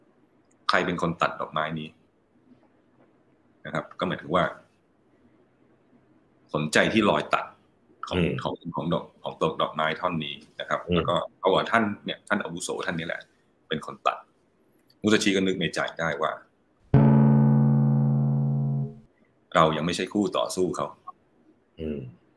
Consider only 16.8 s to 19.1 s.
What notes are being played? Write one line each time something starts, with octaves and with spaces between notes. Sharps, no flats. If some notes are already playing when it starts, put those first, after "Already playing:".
C#3 A3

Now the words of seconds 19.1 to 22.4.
เรายังไม่ใช่คู่ต่อสู้เขา